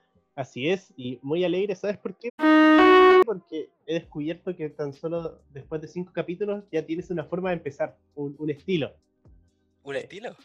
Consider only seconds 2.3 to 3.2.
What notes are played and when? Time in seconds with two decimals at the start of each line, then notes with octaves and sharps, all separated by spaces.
2.41 D#4
2.78 F#4